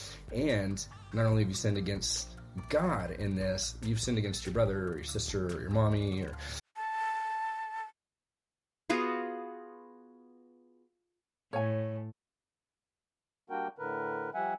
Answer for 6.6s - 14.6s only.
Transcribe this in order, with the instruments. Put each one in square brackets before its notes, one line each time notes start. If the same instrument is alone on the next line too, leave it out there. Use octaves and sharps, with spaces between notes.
[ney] A5
[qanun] B3 F4 F#4 G#4
[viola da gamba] A2 [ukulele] C#5 G#5
[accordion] G3 A#3 D4 F#4 A#4 G5
A2 D3 A#4 B4
F3 G3 E5 F#5 G#5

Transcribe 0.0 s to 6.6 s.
And not only have you sinned against God in this, you've sinned against your brother or your sister or your mommy or,